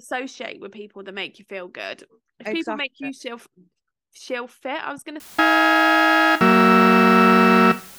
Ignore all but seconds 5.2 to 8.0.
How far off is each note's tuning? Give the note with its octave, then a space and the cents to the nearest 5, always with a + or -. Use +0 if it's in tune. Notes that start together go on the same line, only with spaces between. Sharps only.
D#4 +40 F5 -5 G#5 +0
F#3 +30 A#3 +0 E5 +0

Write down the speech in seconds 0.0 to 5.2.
associate with people that make you feel good. If people make you feel feel fit, I was gonna